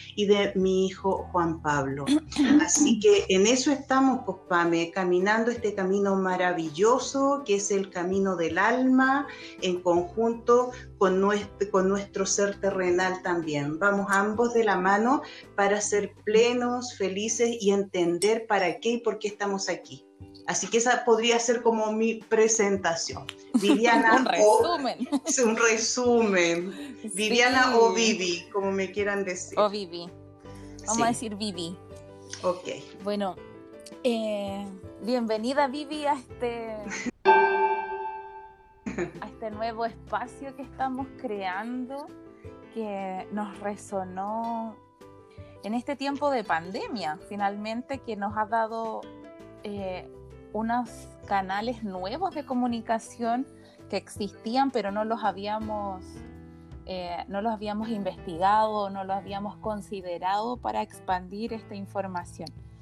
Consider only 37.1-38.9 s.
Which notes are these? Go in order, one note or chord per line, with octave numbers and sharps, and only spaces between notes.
G4 A5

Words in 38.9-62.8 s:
a este nuevo espacio que estamos creando, que nos resonó en este tiempo de pandemia, finalmente, que nos ha dado eh, unos canales nuevos de comunicación que existían, pero no los habíamos, eh, no los habíamos investigado, no los habíamos considerado para expandir esta información.